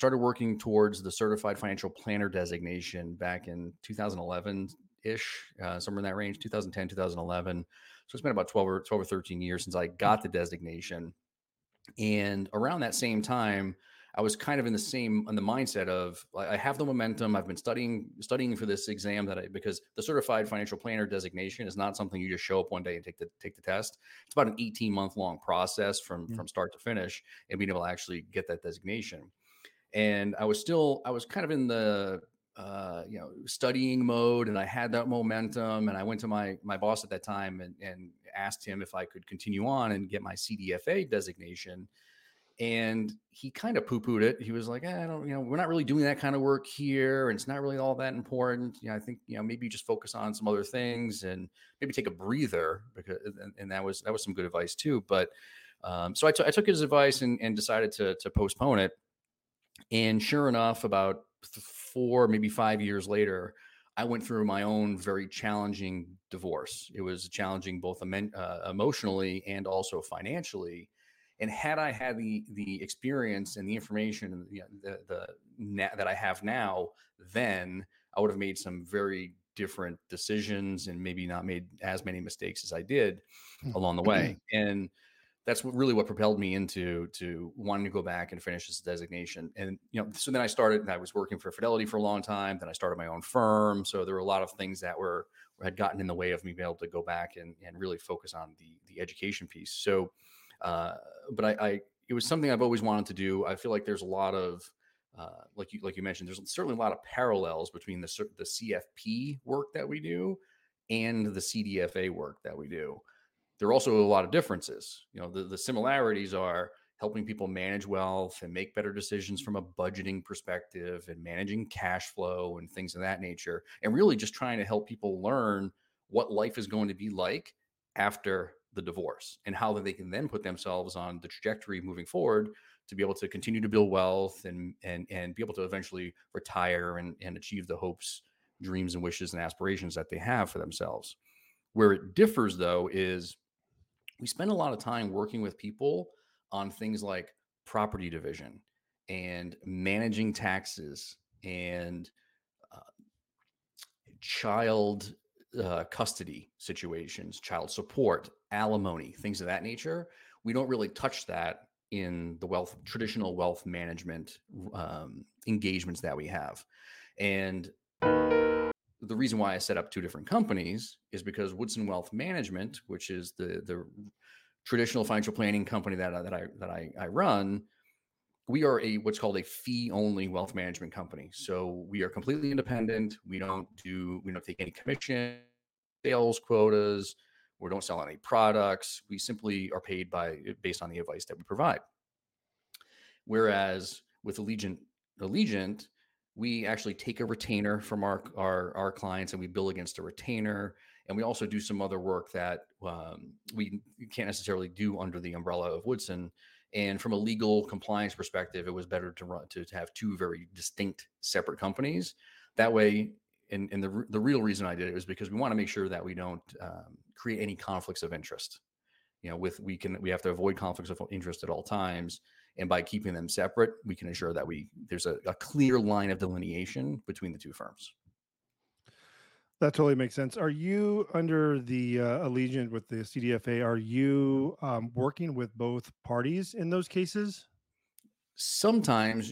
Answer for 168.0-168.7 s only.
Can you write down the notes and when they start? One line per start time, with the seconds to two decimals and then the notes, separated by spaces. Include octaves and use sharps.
168.02 D#2 D#3 B4
168.31 A#4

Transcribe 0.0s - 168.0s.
started working towards the certified financial planner designation back in 2011 ish, uh, somewhere in that range, 2010, 2011. So it's been about 12 or 12 or 13 years since I got the designation. And around that same time, I was kind of in the same in the mindset of I have the momentum. I've been studying studying for this exam that I because the certified financial planner designation is not something you just show up one day and take the take the test. It's about an 18 month long process from mm-hmm. from start to finish and being able to actually get that designation. And I was still I was kind of in the uh, you know studying mode and I had that momentum and I went to my my boss at that time and, and asked him if I could continue on and get my CDFA designation and he kind of poo-pooed it. He was like, eh, "I don't, you know, we're not really doing that kind of work here, and it's not really all that important. You know, I think, you know, maybe just focus on some other things and maybe take a breather because, and, and that was that was some good advice too. But um, so I, t- I took his advice and, and decided to to postpone it. And sure enough, about four, maybe five years later, I went through my own very challenging divorce. It was challenging both uh, emotionally and also financially and had I had the the experience and the information and the the, the that I have now, then I would have made some very different decisions and maybe not made as many mistakes as I did hmm. along the way. And that's really what propelled me into to wanting to go back and finish this designation. And you know, so then I started. And I was working for Fidelity for a long time. Then I started my own firm. So there were a lot of things that were had gotten in the way of me being able to go back and, and really focus on the the education piece. So, uh, but I, I it was something I've always wanted to do. I feel like there's a lot of uh, like you like you mentioned, there's certainly a lot of parallels between the the CFP work that we do and the CDFA work that we do. There are also a lot of differences. You know, the, the similarities are helping people manage wealth and make better decisions from a budgeting perspective and managing cash flow and things of that nature, and really just trying to help people learn what life is going to be like after the divorce and how they can then put themselves on the trajectory moving forward to be able to continue to build wealth and and and be able to eventually retire and, and achieve the hopes dreams and wishes and aspirations that they have for themselves where it differs though is we spend a lot of time working with people on things like property division and managing taxes and uh, child uh, custody situations, child support, alimony, things of that nature. We don't really touch that in the wealth traditional wealth management um, engagements that we have, and